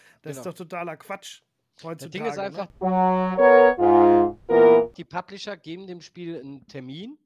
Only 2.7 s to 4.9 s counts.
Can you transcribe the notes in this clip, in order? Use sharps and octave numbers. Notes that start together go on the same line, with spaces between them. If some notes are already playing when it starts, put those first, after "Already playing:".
F#3
B3 A#4 C#5
G#2 F4
A#2 E3 B3 F4 A#4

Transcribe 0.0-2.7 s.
Das genau. ist doch totaler Quatsch. Heutzutage, das Ding ist einfach, ne?